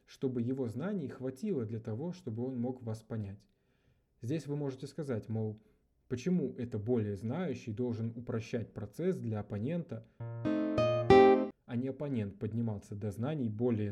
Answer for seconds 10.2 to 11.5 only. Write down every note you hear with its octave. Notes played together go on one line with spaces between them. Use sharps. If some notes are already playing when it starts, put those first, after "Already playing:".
Already playing: A#2
A3 C4 D#4
A#2 D#5
A3 C4 D#4 G4